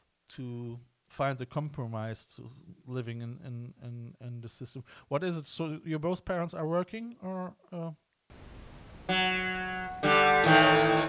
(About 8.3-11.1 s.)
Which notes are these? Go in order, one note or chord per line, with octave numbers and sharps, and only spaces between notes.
F#3
D3 G3
A2 D#3 E3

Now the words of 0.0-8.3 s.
to find a compromise to living in in in, in the system. What is it? So your both parents are working or? Uh,